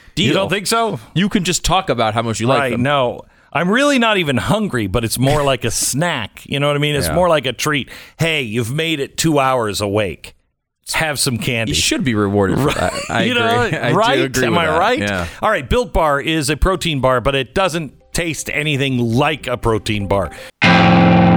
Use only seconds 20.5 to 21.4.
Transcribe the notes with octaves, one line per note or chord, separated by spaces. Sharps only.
F2 A2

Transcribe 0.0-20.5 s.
deal. You don't think so? You can just talk about how much you like them. no. I'm really not even hungry, but it's more like a snack. You know what I mean? It's Yeah. more like a treat. Hey, you've made it two hours awake. Have some candy. You should be rewarded for that. I you agree. know, I do right? agree Am I that. right? Yeah. All right. Built Bar is a protein bar, but it doesn't taste anything like a protein bar.